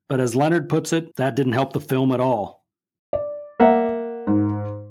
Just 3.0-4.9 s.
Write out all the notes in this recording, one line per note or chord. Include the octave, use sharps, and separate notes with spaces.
D5
A#3 E5 F#5
G#2